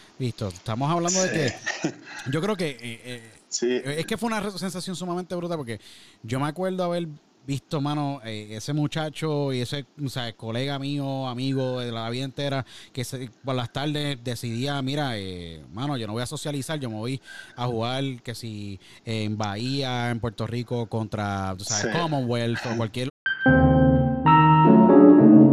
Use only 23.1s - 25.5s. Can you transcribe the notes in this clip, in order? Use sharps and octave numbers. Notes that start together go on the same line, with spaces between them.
G6
D#2 C#3 C4
D#3 A#5 E6
F#3 A3 C#4 F4
C#4 D4 F#4 G#4 C#5
C#3 A3 A#3 D#4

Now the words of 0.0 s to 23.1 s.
visto. Estamos hablando de que yo creo que eh, eh, es que fue una sensación sumamente brutal porque yo me acuerdo haber visto, mano, eh, ese muchacho y ese o sea, colega mío, amigo de la vida entera, que por las tardes decidía, mira, eh, mano, yo no voy a socializar, yo me voy a jugar, que si en Bahía, en Puerto Rico, contra, tú sabes, Commonwealth o cualquier